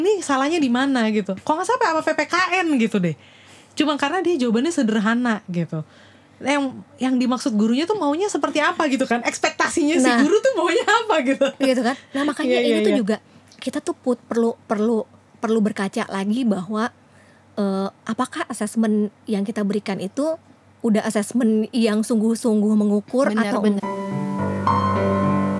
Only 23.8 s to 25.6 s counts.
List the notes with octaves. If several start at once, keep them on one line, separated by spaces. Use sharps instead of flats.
G3 B5
D3
G1
G2 C6
G3
D3